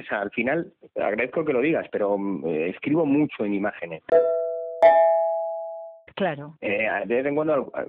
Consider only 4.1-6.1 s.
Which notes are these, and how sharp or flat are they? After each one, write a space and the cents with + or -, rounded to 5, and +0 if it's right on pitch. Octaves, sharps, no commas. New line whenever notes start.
B4 +0 E5 +0
E5 +0 G#5 +0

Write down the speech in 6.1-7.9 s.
Claro. Eh, de vez en cuando